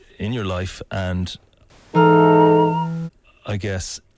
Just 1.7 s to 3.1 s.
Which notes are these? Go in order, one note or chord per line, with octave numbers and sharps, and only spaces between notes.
G#2 E3 D#4 A4 A#5 F6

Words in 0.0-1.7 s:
in your life, and